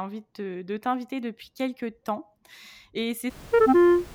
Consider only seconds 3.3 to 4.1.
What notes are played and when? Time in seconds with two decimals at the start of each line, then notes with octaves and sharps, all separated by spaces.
3.53 A#4
3.60 A4
3.67 C4
3.74 F4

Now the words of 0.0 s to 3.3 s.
envie de t'inviter depuis quelques temps. Et c'est